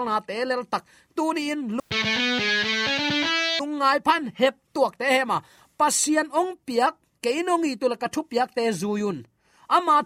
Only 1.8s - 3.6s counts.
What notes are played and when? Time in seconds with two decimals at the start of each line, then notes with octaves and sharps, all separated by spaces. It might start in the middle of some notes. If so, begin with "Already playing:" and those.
1.92 A3
2.05 A3
2.15 B3
2.39 G#3
2.64 A3
2.87 C#4
2.99 D4
3.10 D4
3.23 E4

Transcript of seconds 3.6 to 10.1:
ngai phan hep tuak te hema pasian ong piak keinong i tulaka thu piak te zuyun ama